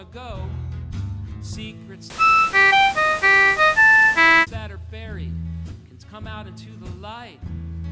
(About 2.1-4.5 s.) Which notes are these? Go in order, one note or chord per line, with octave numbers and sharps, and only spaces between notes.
E6
G4
G5
D#5
G4
D#5
A5
E4